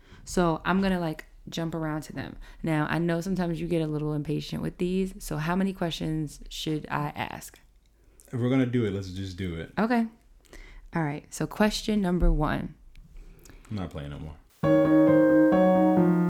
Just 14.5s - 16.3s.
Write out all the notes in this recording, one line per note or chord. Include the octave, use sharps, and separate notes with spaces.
D#3 C#5
D#4 C#5
D#3 C5
D#4
F#3 C#5
D#4
F3